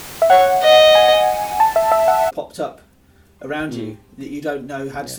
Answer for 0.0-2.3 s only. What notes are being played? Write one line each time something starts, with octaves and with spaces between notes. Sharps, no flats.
E5
C#5 F#5
D#5
G#5
A5
E5
E5
F#5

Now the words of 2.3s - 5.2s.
popped up around you that you don't know had Mm. Yeah.